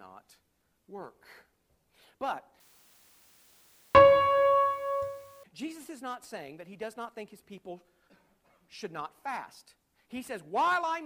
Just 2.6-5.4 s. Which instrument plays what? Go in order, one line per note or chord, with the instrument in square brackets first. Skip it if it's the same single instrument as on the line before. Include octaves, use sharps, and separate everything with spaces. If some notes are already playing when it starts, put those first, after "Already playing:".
[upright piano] C#5